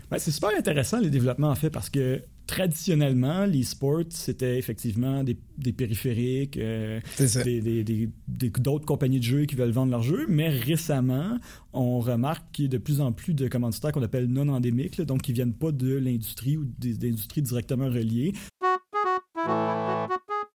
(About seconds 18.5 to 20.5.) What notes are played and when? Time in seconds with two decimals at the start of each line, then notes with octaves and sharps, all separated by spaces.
18.62 F#4
18.94 G#4
19.04 F#4
19.36 E4
19.45 A2 E3 A3 F#4
19.67 E4
19.87 F#4
20.09 F#4
20.29 G#4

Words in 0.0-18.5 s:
Ben, c'est super intéressant les développements en fait parce que traditionnellement l'e-sport c'était effectivement des, des périphériques, euh, des, des- des- des- d'autres compagnies de jeux qui veulent vendre leurs jeux, mais récemment on remarque qu'il y a de plus en plus de commanditaires qu'on appelle non endémiques, là, donc qui viennent pas de l'industrie ou des, des industries directement reliées.